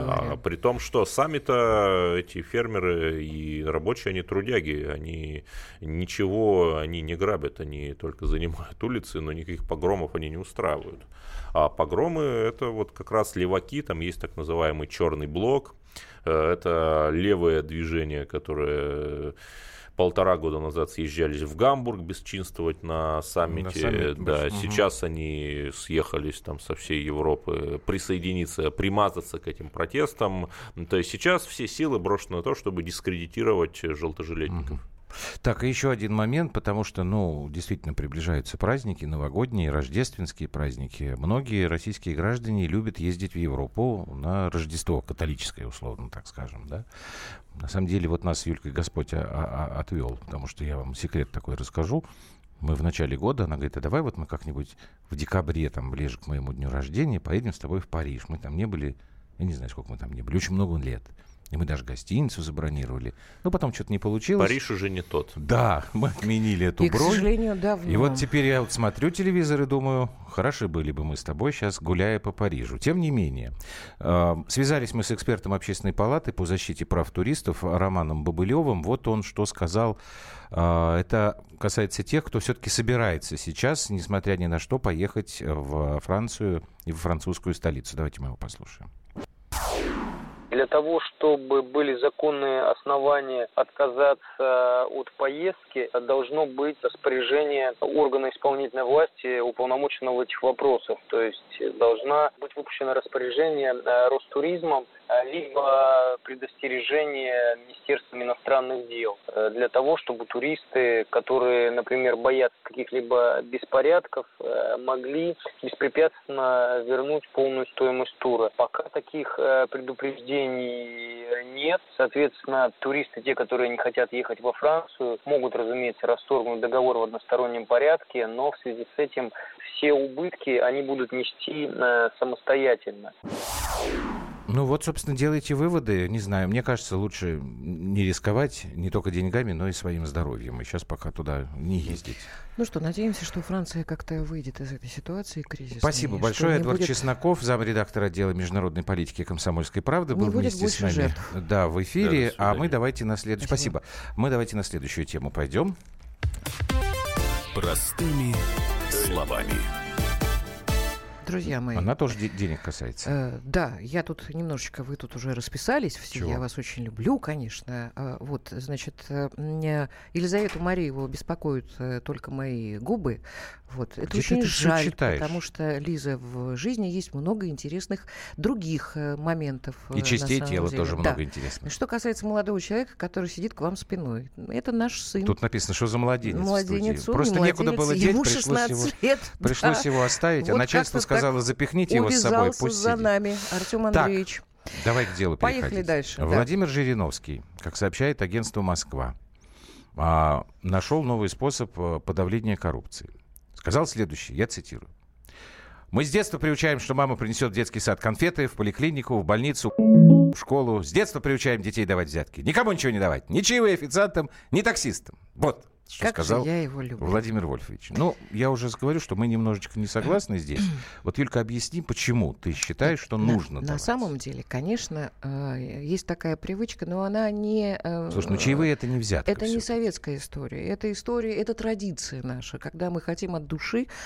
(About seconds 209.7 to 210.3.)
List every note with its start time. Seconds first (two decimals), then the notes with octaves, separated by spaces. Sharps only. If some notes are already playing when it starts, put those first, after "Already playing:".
Already playing: C#5
209.79 A3
209.94 E3
210.10 C#4